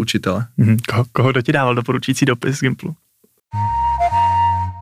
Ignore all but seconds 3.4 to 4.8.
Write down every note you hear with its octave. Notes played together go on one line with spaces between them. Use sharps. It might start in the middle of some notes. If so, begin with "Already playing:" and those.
G#2 A#5
C2
F5
F#2 A#5